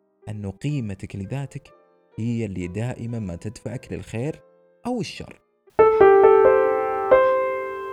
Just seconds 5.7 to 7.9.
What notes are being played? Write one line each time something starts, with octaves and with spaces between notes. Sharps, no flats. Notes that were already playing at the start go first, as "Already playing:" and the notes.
A4
G4
A4
C5
C5